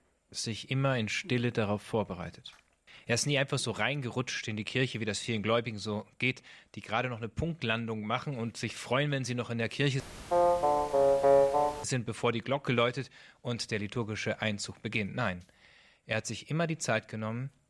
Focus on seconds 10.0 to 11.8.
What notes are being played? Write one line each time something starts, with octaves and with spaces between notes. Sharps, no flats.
F3
D3
C#3
C#3
D3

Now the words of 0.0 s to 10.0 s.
sich immer in Stille darauf vorbereitet. Er ist nie einfach so reingerutscht in die Kirche, wie das vielen Gläubigen so geht, die gerade noch eine Punktlandung machen und sich freuen, wenn sie noch in der Kirche